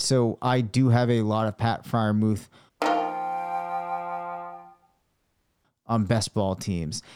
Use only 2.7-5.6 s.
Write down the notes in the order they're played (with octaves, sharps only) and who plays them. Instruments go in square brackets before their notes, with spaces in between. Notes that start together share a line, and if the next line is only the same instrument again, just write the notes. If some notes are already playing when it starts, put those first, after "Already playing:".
[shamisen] D#3 A#3 F4 [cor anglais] F3 [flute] G5